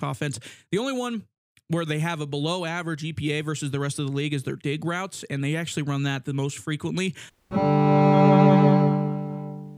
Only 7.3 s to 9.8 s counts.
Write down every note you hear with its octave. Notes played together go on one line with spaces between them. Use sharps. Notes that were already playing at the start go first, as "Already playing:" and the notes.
D3 G3